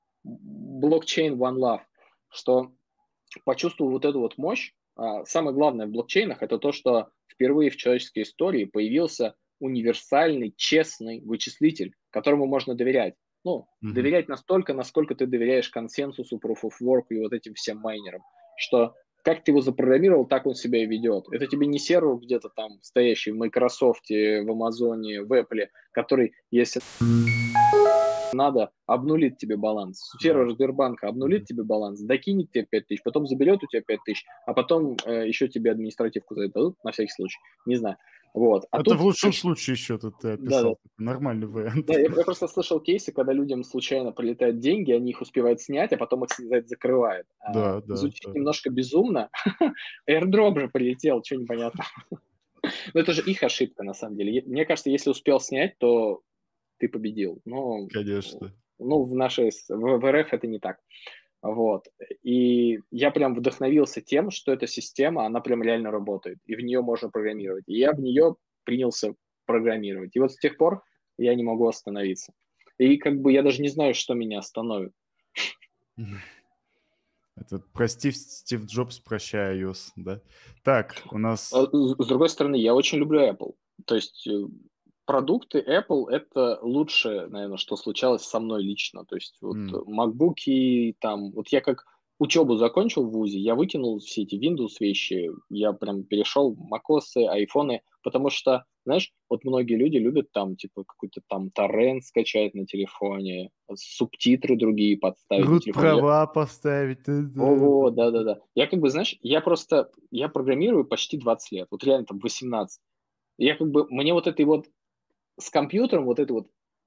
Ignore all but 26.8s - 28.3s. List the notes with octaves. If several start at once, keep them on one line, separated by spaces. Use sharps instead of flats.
A#2
C#7
G#5
G#4
E5